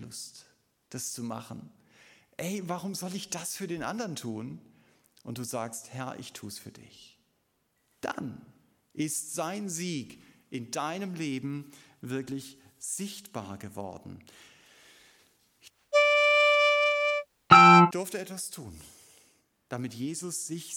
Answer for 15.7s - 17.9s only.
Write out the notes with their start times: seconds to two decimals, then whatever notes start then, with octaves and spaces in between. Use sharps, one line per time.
15.93 D5
17.51 F3 G5 E6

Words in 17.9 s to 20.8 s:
durfte etwas tun, damit Jesus sich